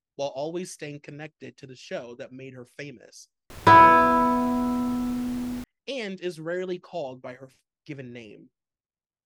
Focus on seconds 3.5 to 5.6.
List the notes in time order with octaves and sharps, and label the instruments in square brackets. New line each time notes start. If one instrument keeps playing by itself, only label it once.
[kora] B3 E4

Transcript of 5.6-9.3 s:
and is rarely called by her given name.